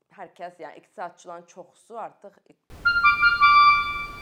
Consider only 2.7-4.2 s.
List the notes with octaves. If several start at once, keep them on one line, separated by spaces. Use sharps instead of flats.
F6
D6
F6
D6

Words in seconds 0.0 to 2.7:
hər kəs, yəni iqtisadçıların çoxusu artıq